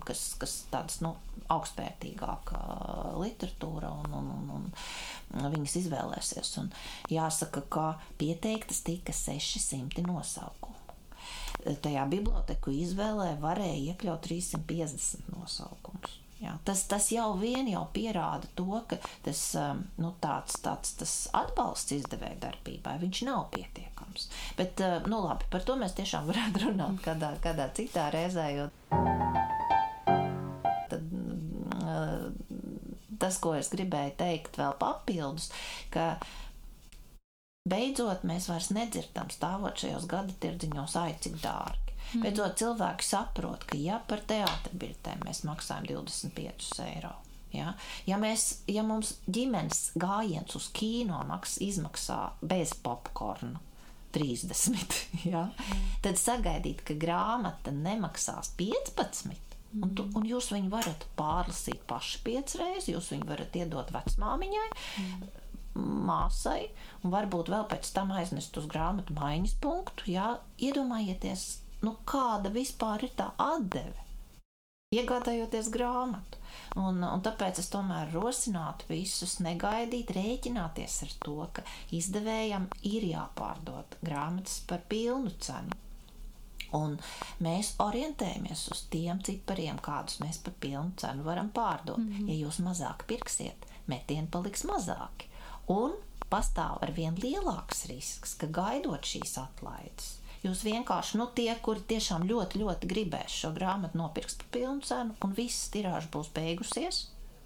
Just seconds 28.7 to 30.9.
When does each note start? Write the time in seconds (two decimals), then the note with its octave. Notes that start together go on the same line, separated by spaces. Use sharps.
28.91 E2 B2 F#3 G#5 A#5
29.06 G5 A5
29.20 G#5 A#5
29.35 G5 A5
29.50 A5
29.60 A#5
29.70 G5 A5
30.07 F#2 C#3 F#3 F5 G5
30.65 F5 G5